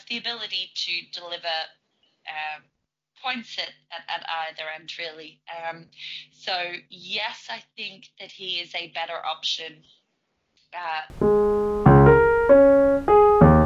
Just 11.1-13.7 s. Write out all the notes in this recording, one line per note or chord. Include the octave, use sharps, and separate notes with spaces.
G#3
C#2
A#4
C#4
G#4
D#2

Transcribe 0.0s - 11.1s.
the ability to deliver um, points at, at, at, either end, really. Um, so, yes, I think that he is a better option uh,